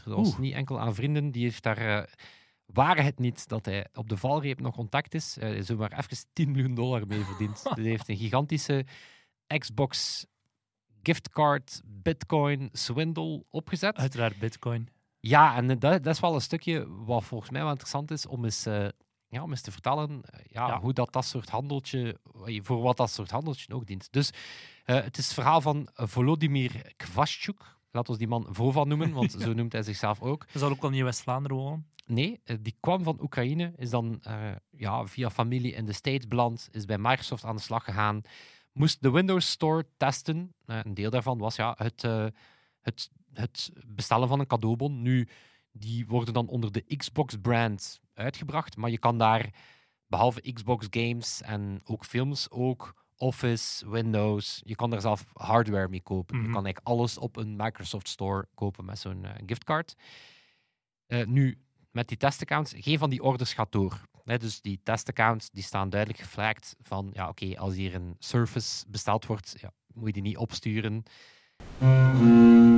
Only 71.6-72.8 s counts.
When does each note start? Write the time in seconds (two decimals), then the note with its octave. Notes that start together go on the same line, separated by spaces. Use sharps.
71.81 C3
72.16 A#2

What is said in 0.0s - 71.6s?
Dat was Oeh. niet enkel aan vrienden. Die heeft daar... eh waren het niet dat hij op de valreep nog contact is, is er maar even 10 miljoen dollar mee verdiend. dus hij heeft een gigantische Xbox giftcard, bitcoin, swindle opgezet. Uiteraard bitcoin. Ja, en dat, dat is wel een stukje wat volgens mij wel interessant is om eens, eh, ja, om eens te vertellen eh, ja, Ja. hoe dat, dat soort handeltje, voor wat dat soort handeltje ook dient. Dus het is het verhaal van Volodymyr Kvashchuk. Laat ons die man Vova noemen, want zo noemt hij zichzelf ook. Hij zal ook wel niet in West-Vlaanderen wonen. Nee, eh, die kwam van Oekraïne, is dan eh, ja, via familie in de States beland, is bij Microsoft aan de slag gegaan, moest de Windows Store testen. Eh, een deel daarvan was ja, het, het, het bestellen van een cadeaubon. Nu, die worden dan onder de Xbox-brand uitgebracht, maar je kan daar, behalve Xbox games en ook films, ook Office, Windows, je kan daar zelf hardware mee kopen. Mhm. Je kan eigenlijk alles op een Microsoft Store kopen met zo'n giftcard. Nu, met die testaccounts, geen van die orders gaat door. Dus die testaccounts die staan duidelijk geflagd van, ja oké, als hier een Surface besteld wordt, ja, moet je die niet opsturen.